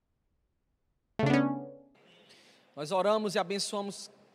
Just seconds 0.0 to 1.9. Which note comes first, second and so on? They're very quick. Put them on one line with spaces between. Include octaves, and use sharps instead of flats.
A3 C#3 D4 B3 C#4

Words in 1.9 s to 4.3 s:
Nós oramos e abençoamos